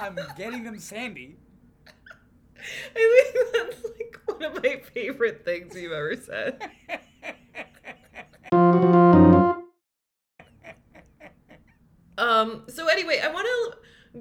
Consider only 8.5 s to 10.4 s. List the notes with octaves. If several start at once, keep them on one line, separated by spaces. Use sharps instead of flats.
F3 F4
F#4
F3
F4
F#2 D#4
F4